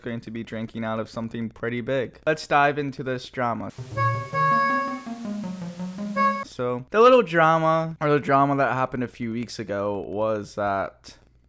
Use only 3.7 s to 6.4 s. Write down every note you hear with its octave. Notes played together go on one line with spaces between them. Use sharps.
C3
G#2
A#2 C#5
C3
D#3 C#5
A#3
C4
C4
A#3
G#3
F#3
F3
F#3
G#3
G#3 C#5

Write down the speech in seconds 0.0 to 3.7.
going to be drinking out of something pretty big. Let's dive into this drama.